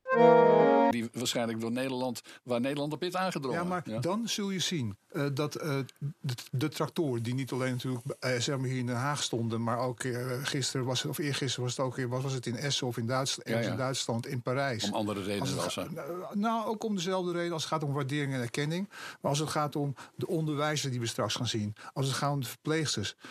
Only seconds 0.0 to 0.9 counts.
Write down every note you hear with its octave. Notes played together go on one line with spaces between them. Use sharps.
C5
E3 A#3 A#4
G#3
C#4